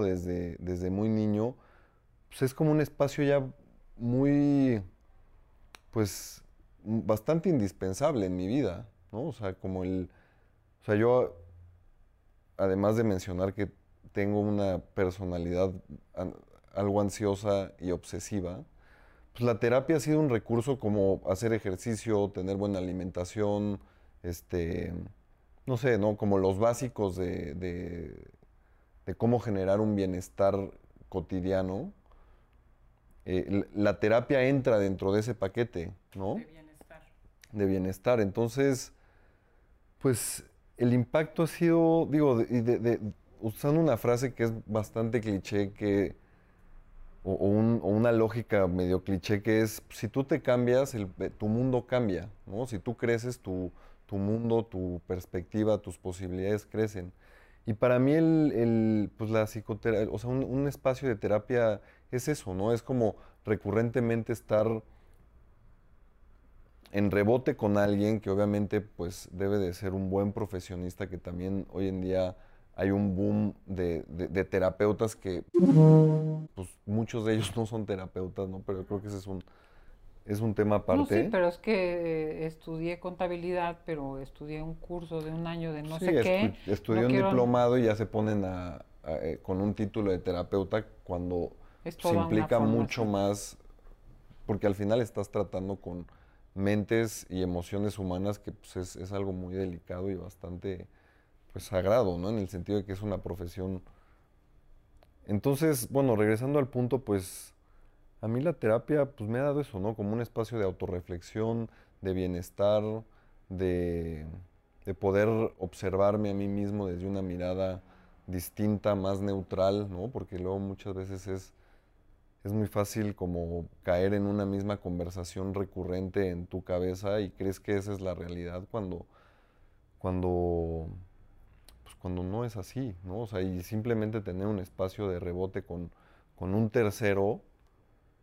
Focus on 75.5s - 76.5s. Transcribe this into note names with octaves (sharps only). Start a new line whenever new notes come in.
F4
F#3
C#4
D#3